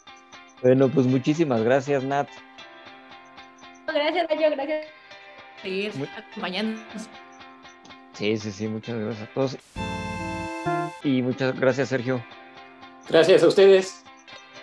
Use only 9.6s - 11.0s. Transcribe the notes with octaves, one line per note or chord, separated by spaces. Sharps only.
A1 F#2 A3 C5 A5
E4
D#3 F4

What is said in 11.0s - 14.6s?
Y muchas gracias, Sergio. Gracias a ustedes.